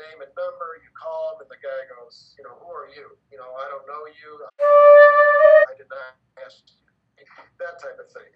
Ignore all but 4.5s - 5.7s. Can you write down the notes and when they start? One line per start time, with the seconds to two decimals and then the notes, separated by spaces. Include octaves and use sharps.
4.60 D5
5.39 D#5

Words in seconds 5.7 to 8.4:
I did not ask you. That type of thing.